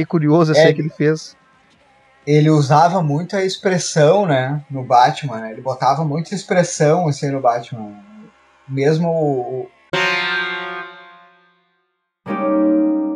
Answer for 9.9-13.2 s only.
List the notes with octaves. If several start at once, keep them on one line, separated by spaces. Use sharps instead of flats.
F3 F#3 F#4
G3 G#3 A#3 C#4 D#4 G4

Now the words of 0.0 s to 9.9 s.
curioso assim É. que ele fez. Ele usava muita expressão, né, no Batman, né? Ele botava muita expressão, assim, no Batman. Mesmo,